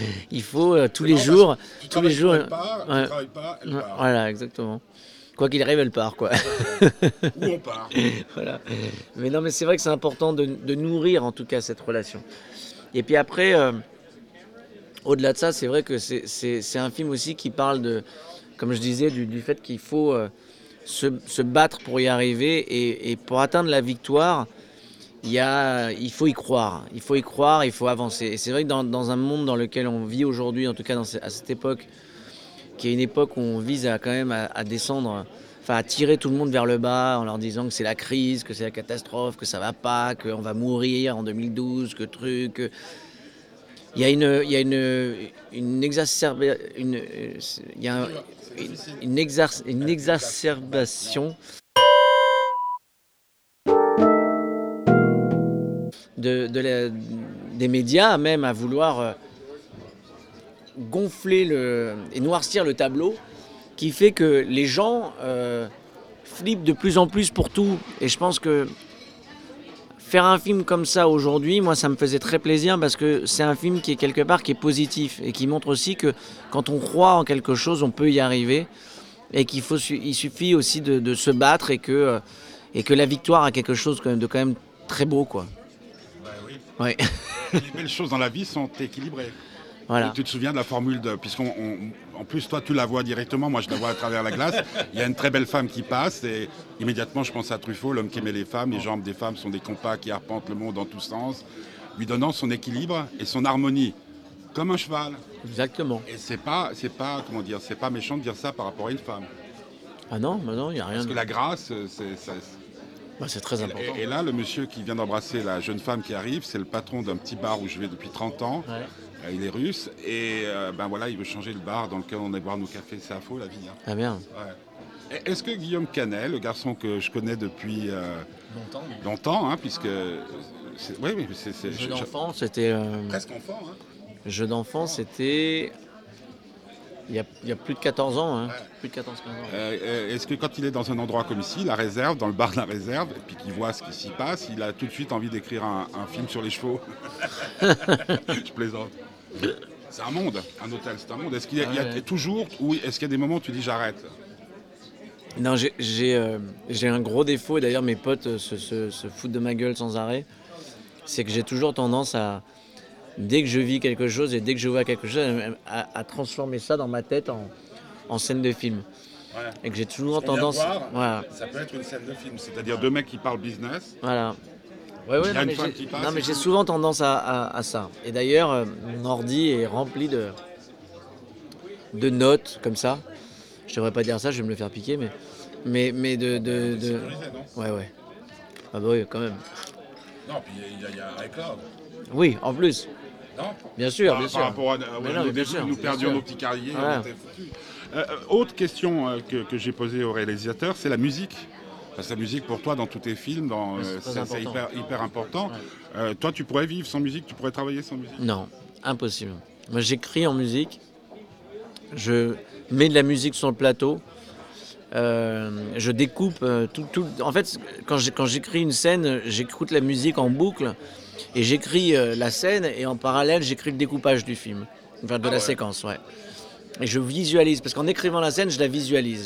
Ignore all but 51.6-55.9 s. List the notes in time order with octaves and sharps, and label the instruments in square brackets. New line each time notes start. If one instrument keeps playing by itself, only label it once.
[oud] B4 D5 [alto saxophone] C5 [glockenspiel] B5
[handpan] D4 G4 A4 A#4
A3 D#4 E5
B2 E3 G#3 A#3 F#4 F5
E3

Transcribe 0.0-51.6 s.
il faut euh, tous les jours, tous les jours. Ouais. travailles pas, elle Ouais, part. Voilà, exactement. Quoi qu'il arrive, elle part, quoi. Ou on part. voilà. Mais non, mais c'est vrai que c'est important de, de nourrir, en tout cas, cette relation. Et puis après, euh, au-delà de ça, c'est vrai que c'est- un film aussi qui parle de, comme je disais, du, du fait qu'il faut euh, se, se battre pour y arriver et, et pour atteindre la victoire. Il, y a, il faut y croire, il faut y croire, il faut avancer. Et c'est vrai que dans, dans un monde dans lequel on vit aujourd'hui, en tout cas dans à cette époque, qui est une époque où on vise à quand même à, descendre, enfin à tirer tout le monde vers le bas en leur disant que c'est la crise, que c'est la catastrophe, que ça va pas, qu'on va mourir en 2012, que truc. que- Il y a une, il y a une, une exacerba- une, euh, il y a un- une, exacerbation